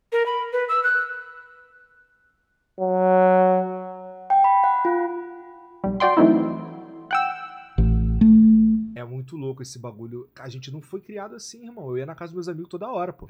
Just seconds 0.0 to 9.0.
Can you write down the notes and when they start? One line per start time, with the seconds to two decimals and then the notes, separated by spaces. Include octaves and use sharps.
0.12 A#4
0.26 B5
0.53 B4
0.69 E6
0.84 F#6
2.80 F#3
4.30 G5
4.44 B5
4.64 F#5
4.85 F4
5.84 B1 G3
6.00 F#4 D5 G5 C6
6.17 E3 F#3 A3 C4 D#4 E4
7.11 F#5 G5 E6
7.78 A1
8.21 A3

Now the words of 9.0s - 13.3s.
É muito louco esse bagulho. A gente não foi criado assim, irmão. Eu ia na casa dos meus amigos toda hora, pô.